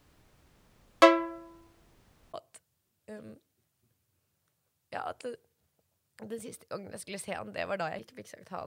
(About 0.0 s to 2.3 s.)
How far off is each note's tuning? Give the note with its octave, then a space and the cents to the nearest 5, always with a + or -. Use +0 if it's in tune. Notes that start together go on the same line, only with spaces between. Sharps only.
E4 +25 C#5 -25 E5 +0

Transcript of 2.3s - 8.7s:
At um, ja, at den siste gangen jeg skulle se han, det var da jeg ikke fikk sagt ha